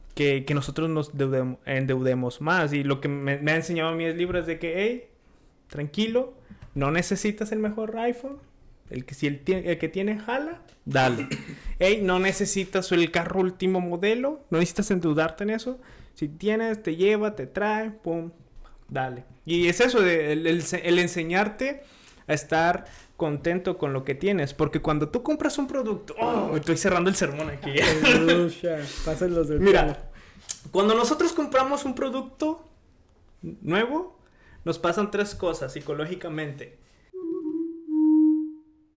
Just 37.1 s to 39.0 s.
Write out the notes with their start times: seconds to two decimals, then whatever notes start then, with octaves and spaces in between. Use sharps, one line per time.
37.14 F#4
37.23 E4
37.33 F#4
37.43 D#4
37.50 E4
37.87 D#4